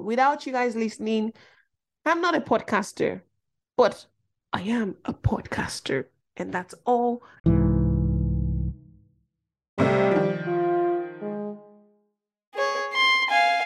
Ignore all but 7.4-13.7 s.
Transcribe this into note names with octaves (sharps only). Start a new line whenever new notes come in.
C2 G#2 E3
B1 C3 G3 A3
D#3 F3
F4
G#3
G#4 C#5
C6
F5 G#5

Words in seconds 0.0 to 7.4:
Without you guys listening, I'm not a podcaster, but I am a podcaster. And that's all